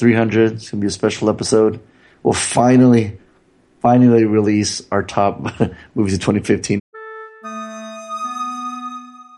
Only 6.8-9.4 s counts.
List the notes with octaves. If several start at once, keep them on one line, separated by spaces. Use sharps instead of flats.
A4
A3 D#6
B3